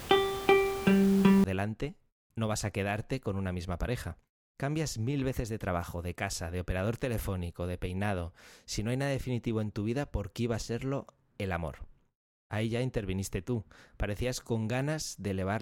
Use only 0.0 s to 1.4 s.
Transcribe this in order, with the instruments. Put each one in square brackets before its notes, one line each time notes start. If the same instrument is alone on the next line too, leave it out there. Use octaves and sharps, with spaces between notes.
[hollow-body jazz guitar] G4
G4
G3
G3